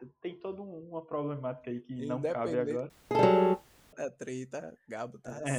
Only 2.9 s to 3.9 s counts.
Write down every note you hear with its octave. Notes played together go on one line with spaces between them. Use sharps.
F#3 G3 G#4 A4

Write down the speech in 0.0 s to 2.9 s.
tem toda uma problemática aí que não cabe agora.